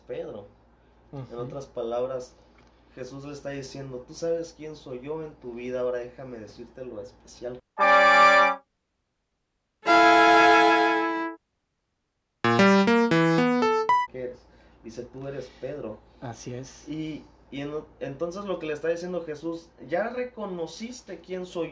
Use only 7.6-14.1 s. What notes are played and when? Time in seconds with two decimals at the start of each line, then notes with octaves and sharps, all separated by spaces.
7.80 G3 C#4 D5 G#5 D6
9.88 E4 A4 F5 G#5
12.44 A#2
12.59 G3
12.87 A#3
13.11 E3
13.38 B3
13.62 A4
13.89 B5